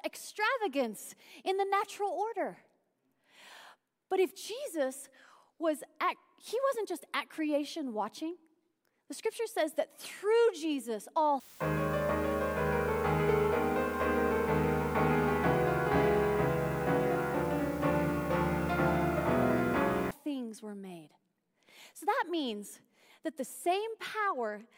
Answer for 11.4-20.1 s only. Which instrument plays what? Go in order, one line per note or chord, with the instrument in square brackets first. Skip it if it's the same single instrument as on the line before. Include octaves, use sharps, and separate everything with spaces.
[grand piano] D#2 D#3 G#3 C5
C#5
D5
D#2 D#3 G#3 D#5
C#5
C5
D#2 D#3 G#3 B4
A#4
A4
D#2 D#3 G#3 G#4
G#4
A4
D#2 D#3 G#3 B3 A#4
C5
D#2 D#3 G#3 B3 C5
A#4
A4
D#2 D#3 G#3 B3 A4
A#4
A#4
D#2 D#3 G#3 B3 A4
G#4
G4
C#2 C#3 E3 G#3 F#4
F4
G#4
C#2 C#3 E3 G#3 G4
C#2 C#3 E3 G#3
C#2 C#3 E3 G#3 F#4
F4
D#2 D3 F3 D4
D4
C#4
D#2 D3 F3 D4
D#2 D3 F3
F4
D#2 D3 F3 E4
F4
D#4
B1 B2 G#3 B3 E4
F4
E4
F4
B1 B2 G#3 B3 C#4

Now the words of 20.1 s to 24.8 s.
things were made. So that means that the same power